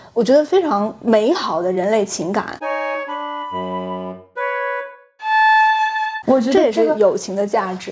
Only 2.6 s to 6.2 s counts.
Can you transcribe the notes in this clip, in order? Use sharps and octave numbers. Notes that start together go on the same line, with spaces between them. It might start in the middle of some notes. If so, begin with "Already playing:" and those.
D#4 C#5 G#5
D4 B5
F#2
B4 C#5
A5